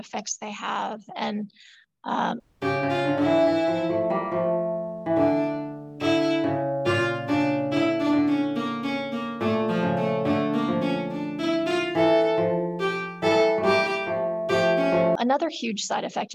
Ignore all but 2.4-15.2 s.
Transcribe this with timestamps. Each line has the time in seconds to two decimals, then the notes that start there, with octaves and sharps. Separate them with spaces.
2.62 C#3 G4
2.83 C#3
2.90 F4
3.05 D3
3.18 D3 E4
3.26 E3
3.47 E3
3.68 F3
3.89 F3 A3
4.10 G3 A#3
4.31 F3 A3
5.06 E3
5.17 D3 D4
6.01 D3 E4
6.44 C#3
6.86 A#2 F4
7.28 C#3 D4
7.72 D3 E4
8.00 D4
8.13 D3
8.28 C#4
8.56 A#3
8.83 C#4
9.12 A#3
9.41 A#2 A3
9.69 F3
9.83 C#3
9.97 A3
10.25 D3 A3
10.54 A#3
10.68 F3
10.81 C#4
11.10 D4
11.39 E4
11.66 F4
11.95 E3 A4
12.38 F3
12.80 G4
13.22 E3 G3 A4
13.58 A3
13.64 G3 A#3 G4
14.07 F3 A3
14.49 F3 A3 G4
14.77 C#4
14.92 F3 A3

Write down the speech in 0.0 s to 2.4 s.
effects they have. And um,